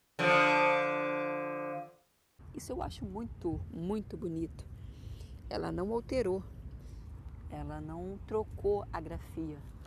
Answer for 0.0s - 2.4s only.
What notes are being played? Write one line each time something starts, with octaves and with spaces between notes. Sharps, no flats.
D3 F3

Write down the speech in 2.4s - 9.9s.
Isso eu acho muito, muito bonito. Ela não alterou, ela não trocou a grafia